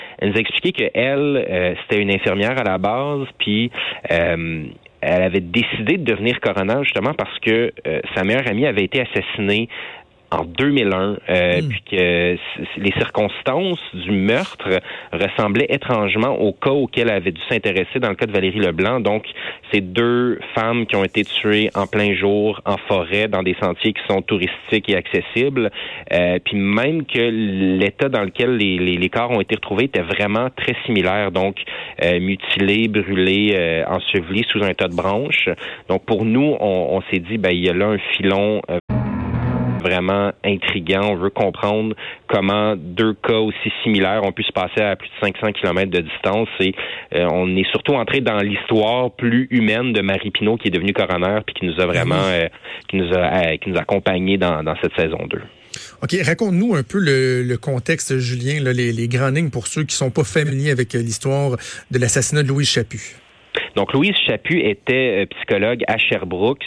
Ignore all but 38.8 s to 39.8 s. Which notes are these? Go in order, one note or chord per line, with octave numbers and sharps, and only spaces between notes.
B2 G#3 A#3 C#4
E2
G2 A#2
A#1 E2 G2 A#2
B2 F#3 A#3
G2 B2